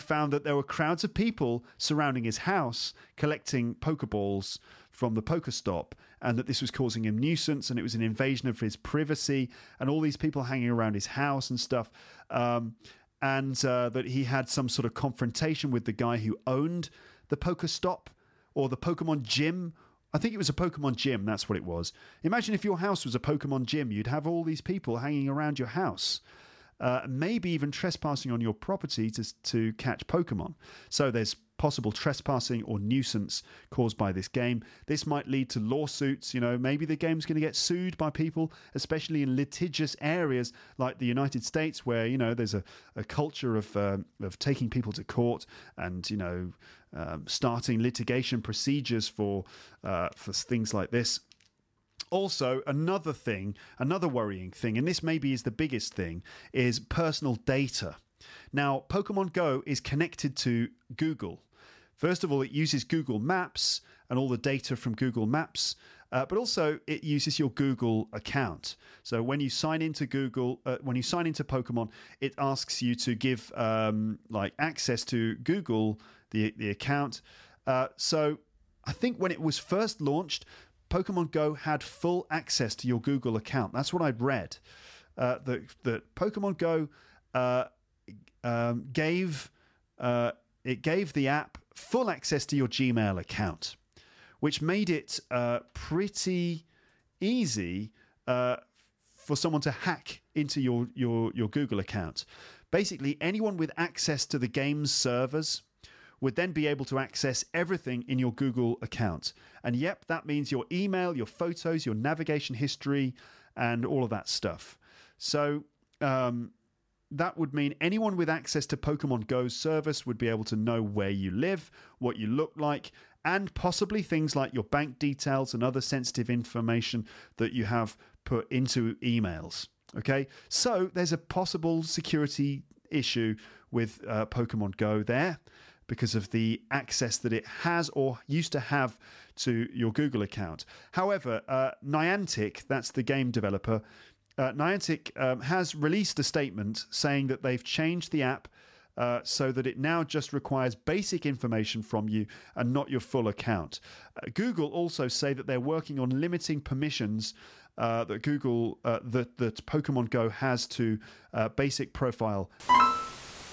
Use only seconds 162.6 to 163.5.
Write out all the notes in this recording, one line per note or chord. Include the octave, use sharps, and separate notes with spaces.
B5
C6
E6